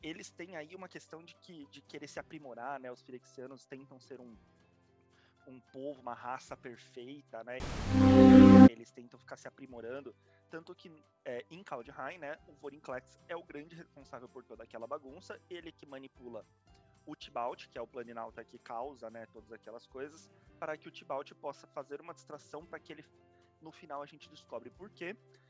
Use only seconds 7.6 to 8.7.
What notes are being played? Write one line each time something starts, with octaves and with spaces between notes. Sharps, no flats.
G2 C4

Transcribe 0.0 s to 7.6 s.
Eles têm aí uma questão de, que, de querer se aprimorar, né? Os firexianos tentam ser um, um povo, uma raça perfeita, né?